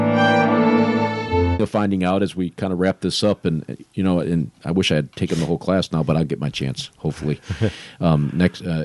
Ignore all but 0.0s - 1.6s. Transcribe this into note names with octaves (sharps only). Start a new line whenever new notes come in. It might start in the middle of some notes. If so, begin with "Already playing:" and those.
Already playing: A2 E3 A#3 D4
G5
A4
F2